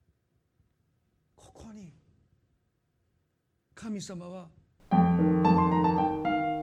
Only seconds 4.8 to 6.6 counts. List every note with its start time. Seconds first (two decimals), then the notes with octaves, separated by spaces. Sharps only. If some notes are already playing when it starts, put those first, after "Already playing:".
4.91 F2 G5
5.19 D#3
5.45 F2 A5
5.58 C6
5.71 D#3 A#5
5.84 A5
5.98 D#3 G5
6.24 D#3 F5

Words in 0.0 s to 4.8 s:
ここに神様は